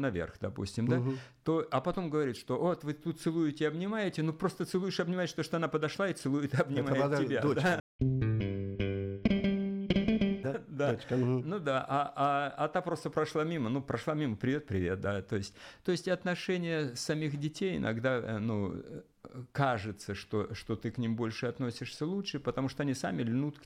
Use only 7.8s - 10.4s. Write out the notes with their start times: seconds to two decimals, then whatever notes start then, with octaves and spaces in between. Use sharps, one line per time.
8.01 C3
8.21 A2
8.40 G2
8.80 G2
9.25 A3
9.30 G3
9.44 G3
9.90 F3
9.96 G3
10.08 A3
10.21 G3